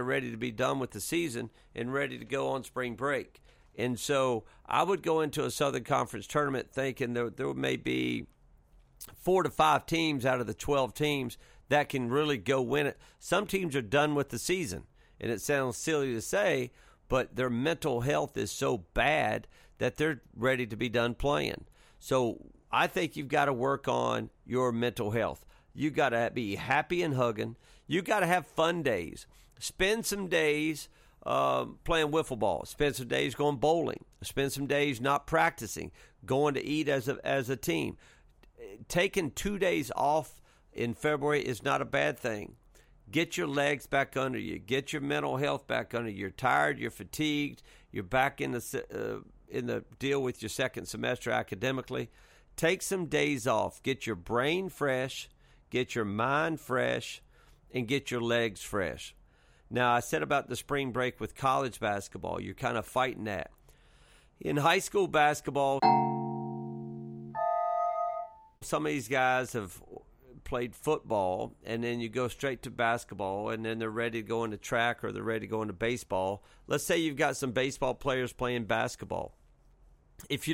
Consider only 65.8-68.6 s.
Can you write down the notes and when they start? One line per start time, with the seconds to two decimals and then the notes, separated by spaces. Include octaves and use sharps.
65.82 C#3 A3 F4 F#5 G5 A#5
67.35 E5 F5 A5 D#6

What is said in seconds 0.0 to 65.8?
are ready to be done with the season and ready to go on spring break. And so I would go into a Southern Conference tournament thinking there, there may be four to five teams out of the 12 teams that can really go win it. Some teams are done with the season. And it sounds silly to say, but their mental health is so bad that they're ready to be done playing. So I think you've got to work on your mental health. You got to be happy and hugging. You got to have fun days. Spend some days uh, playing wiffle ball. Spend some days going bowling. Spend some days not practicing. Going to eat as a as a team. Taking two days off in February is not a bad thing. Get your legs back under you. Get your mental health back under you. You're tired. You're fatigued. You're back in the uh, in the deal with your second semester academically. Take some days off. Get your brain fresh get your mind fresh, and get your legs fresh. Now, I said about the spring break with college basketball, you're kind of fighting that. In high school basketball,